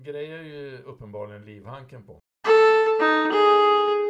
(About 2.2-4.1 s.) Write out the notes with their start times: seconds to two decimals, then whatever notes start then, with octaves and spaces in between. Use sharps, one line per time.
2.45 A4
2.99 D#4
3.32 G#4